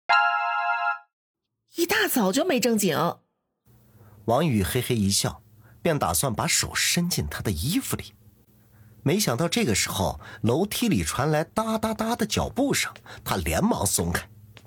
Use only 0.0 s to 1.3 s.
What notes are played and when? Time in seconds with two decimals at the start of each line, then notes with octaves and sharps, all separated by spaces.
0.09 F5 G#5 A#5 C6 E6 F6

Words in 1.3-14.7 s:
：“一大早就没正经。”王宇嘿嘿一笑。便打算把手伸进他的衣服里，没想到这个时候楼梯里传来哒哒哒的脚步声，他连忙松开。